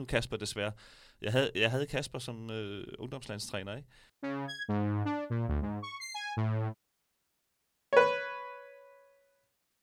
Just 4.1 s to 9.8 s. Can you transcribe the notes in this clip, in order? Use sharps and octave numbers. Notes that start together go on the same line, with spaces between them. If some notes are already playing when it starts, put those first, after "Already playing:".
C#3
G#6
G#2
D4
A#2
D2
G#2
C#6
C7
G#5
A2
B4 C#5